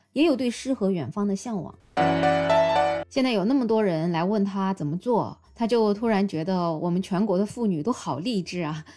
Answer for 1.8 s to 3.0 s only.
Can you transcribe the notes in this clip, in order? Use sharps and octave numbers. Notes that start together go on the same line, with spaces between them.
F#2 E3 D5 F#5
D5 F#5
E5 A5
A5
D5 F#5